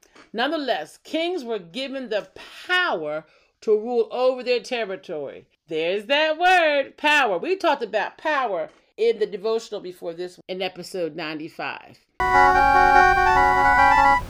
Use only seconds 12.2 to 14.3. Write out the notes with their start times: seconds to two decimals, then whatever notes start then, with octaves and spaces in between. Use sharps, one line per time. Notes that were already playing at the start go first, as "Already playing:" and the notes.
Already playing: F#4 B5
12.34 C#4
12.54 C#4 G5
12.75 F#4
12.95 F#4
13.16 F#4
13.26 A5
13.35 C#4 B5
13.56 C#4
13.64 F#5
13.77 C#4 G5
13.91 A5
13.97 C#4
14.04 B5